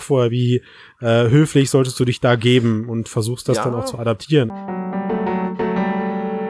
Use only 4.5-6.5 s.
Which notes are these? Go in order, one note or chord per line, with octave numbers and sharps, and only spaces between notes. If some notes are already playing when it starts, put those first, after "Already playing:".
Already playing: G3
F#3
G3
F#3 A3
F#3
F#3 A3
G3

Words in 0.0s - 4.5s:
vorher, wie äh, höflich solltest du dich da geben und versuchst das ja. dann auch zu adaptieren.